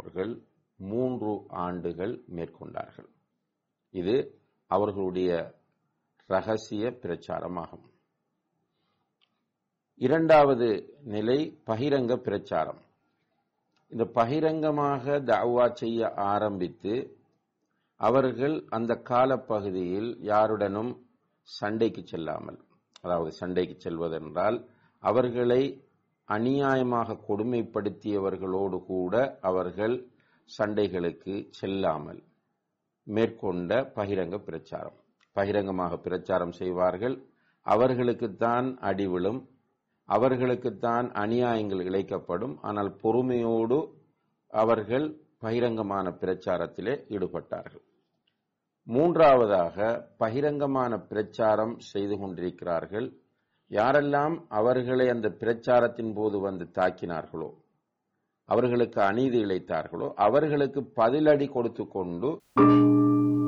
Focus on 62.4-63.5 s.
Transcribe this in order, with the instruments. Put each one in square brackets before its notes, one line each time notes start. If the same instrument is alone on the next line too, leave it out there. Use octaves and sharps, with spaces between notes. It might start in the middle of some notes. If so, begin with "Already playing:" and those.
[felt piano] B2 G#3 D4 D6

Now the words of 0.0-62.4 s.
அவர்கள் மூன்று ஆண்டுகள் மேற்கொண்டார்கள். இது அவர்களுடைய ரகசிய பிரச்சாரமாகும். இரண்டாவது நிலை பகிரங்க பிரச்சாரம். இந்த பகிரங்கமாக தாவா செய்ய ஆரம்பித்து அவர்கள் அந்த காலப்பகுதியில் யாருடனும் சண்டைக்கு செல்லாமல் அதாவது சண்டைக்கு செல்வதென்றால் அவர்களை அநியாயமாக கொடுமைப்படுத்தியவர்களோடு கூட அவர்கள் சண்டைகளுக்கு செல்லாமல் மேற்கொண்ட பகிரங்க பிரச்சாரம். பகிரங்கமாக பிரச்சாரம் செய்வார்கள். அவர்களுக்குத்தான் அடிவிழும் அவர்களுக்குத்தான் அநியாயங்கள் இழைக்கப்படும். ஆனால் பொறுமையோடு அவர்கள் பகிரங்கமான பிரச்சாரத்திலே ஈடுபட்டார்கள். மூன்றாவதாக பகிரங்கமான பிரச்சாரம் செய்து கொண்டிருக்கிறார்கள். யாரெல்லாம் அவர்களை அந்த பிரச்சாரத்தின் போது வந்து தாக்கினார்களோ அவர்களுக்கு அநீதி இழைத்தார்களோ அவர்களுக்கு பதிலடி கொடுத்து கொண்டு